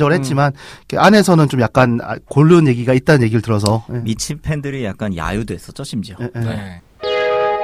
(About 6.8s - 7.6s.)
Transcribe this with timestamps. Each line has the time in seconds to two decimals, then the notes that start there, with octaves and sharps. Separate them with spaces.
7.03 G#4 B4 D#5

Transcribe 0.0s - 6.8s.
저걸 했지만 이렇게 안에서는 좀 약간 아, 고른 얘기가 있다는 얘기를 들어서 예. 미친 팬들이 약간 야유도 했었죠 심지어. 예, 예. 네.